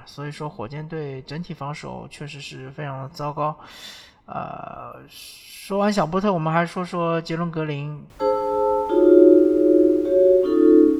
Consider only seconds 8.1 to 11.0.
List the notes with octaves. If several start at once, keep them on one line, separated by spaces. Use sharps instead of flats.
D4 G#4 C5 A5 E6
D4 D#4 F4 F#4 G#4 C#5
F#4 G4 C#5
C#4 D#4 F4 A4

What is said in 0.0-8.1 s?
所以说火箭队整体防守确实是非常的糟糕。呃，说完小波特，我们还说说杰伦格林。